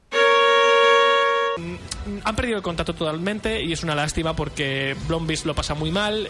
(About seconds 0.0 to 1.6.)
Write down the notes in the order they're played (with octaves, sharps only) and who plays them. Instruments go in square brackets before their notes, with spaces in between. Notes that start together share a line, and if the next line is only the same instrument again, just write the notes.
[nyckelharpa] A#4 C#5